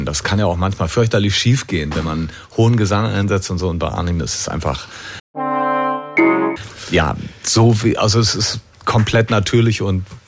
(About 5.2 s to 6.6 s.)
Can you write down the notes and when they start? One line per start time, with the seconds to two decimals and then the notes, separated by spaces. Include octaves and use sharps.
5.37 D3 C4
6.17 C#3 F#3 G#3 E4 C7 C#7